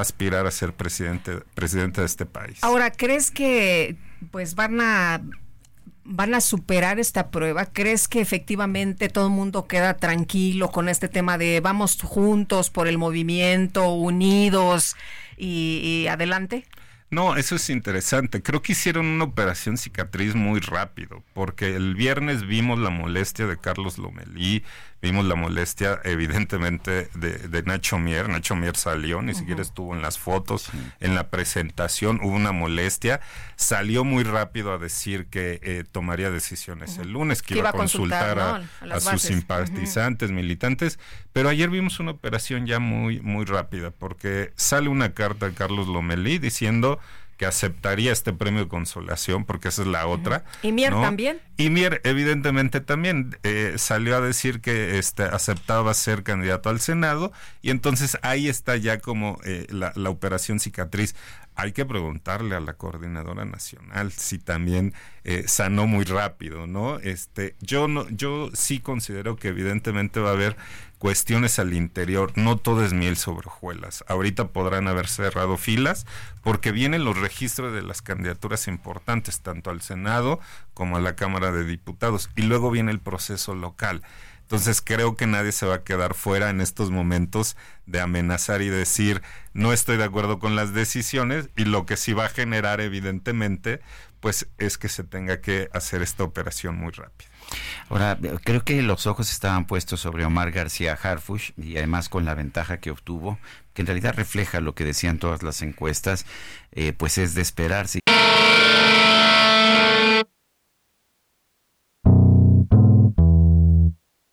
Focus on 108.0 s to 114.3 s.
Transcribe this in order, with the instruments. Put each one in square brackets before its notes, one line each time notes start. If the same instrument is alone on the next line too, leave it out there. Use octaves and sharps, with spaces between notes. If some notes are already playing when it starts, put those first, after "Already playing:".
[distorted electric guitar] A3 A#4
[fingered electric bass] F#2 B2
G#2 B2
E2